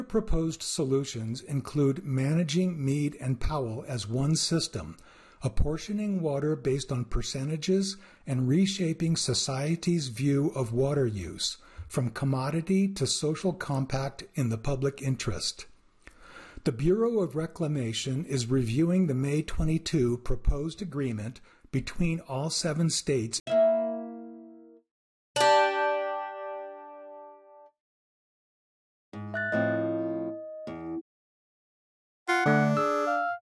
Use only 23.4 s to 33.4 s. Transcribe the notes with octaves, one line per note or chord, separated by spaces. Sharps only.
A#3 E4 E5
D4 G4
G#2
E5 F#6 A6
A2 F3 C4 D#5
E2
F4 F#5
D3 A3 D4
G#4 E6
F5